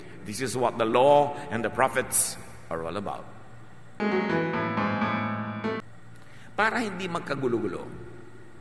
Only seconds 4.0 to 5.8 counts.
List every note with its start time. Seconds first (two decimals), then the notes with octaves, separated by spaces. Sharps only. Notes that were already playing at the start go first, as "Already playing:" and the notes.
Already playing: F#3 G#3 A3
4.11 F#3
4.30 E3
4.53 A2
4.77 G#2
5.01 A2
5.64 A3